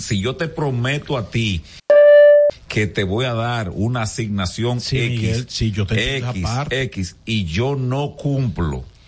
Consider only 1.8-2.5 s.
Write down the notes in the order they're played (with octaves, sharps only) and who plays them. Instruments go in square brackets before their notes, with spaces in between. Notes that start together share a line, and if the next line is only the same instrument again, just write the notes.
[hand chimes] D5